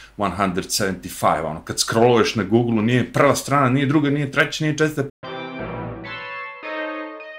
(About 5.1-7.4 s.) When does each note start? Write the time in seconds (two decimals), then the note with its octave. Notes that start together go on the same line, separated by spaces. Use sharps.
5.23 C3 E3 C4 G5 D6
5.59 A#1 B2 E3 F#3 G3
6.04 B4 C#5 A5 C6 E6
6.63 D#4 A4 C5 C#5 D#5
7.20 D#5